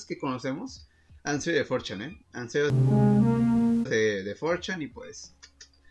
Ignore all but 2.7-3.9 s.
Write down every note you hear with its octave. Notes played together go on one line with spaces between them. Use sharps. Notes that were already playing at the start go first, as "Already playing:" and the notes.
Already playing: D2 C3
G#3
A#3